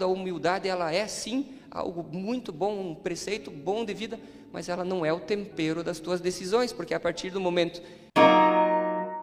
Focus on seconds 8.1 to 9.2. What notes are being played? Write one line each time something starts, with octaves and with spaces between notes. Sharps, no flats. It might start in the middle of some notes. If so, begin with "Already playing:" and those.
F#3 A#3 D#4 F4 A#4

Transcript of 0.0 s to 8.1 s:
A humildade, ela é sim algo muito bom, um preceito bom de vida, mas ela não é o tempero das tuas decisões, porque a partir do momento